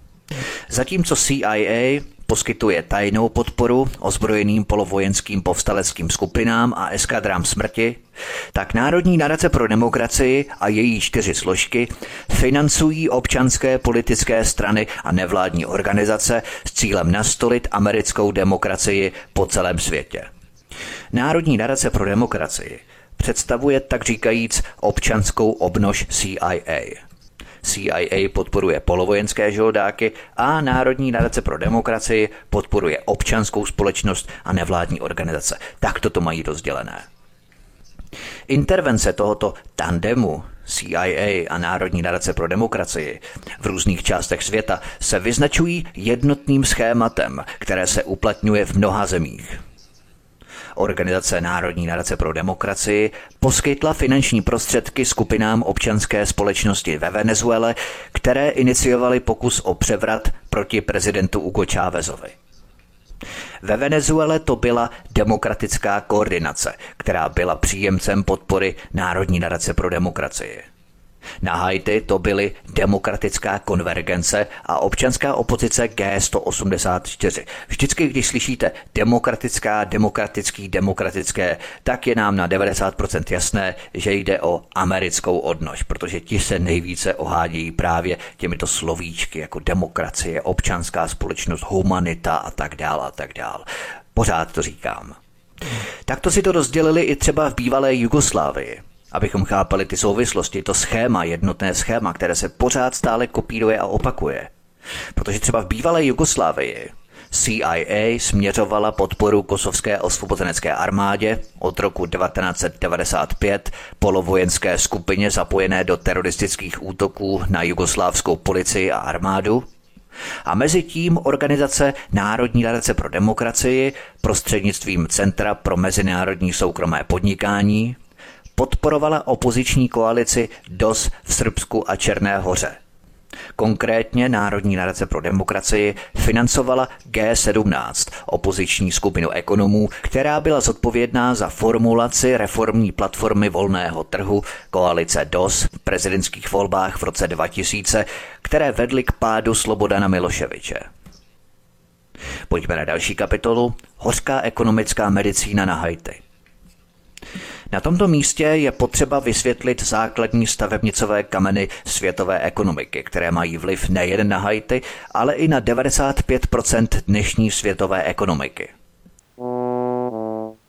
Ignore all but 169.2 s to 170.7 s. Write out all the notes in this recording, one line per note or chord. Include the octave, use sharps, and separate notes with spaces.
B2
A2